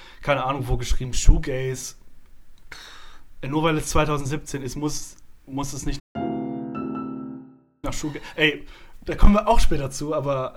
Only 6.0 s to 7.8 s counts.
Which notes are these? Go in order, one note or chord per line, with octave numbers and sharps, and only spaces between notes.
D2 C3 E3 F5
D2 C3 E3 E6
E6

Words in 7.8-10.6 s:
nach Shoegaze. Ey, da kommen wir auch später zu, aber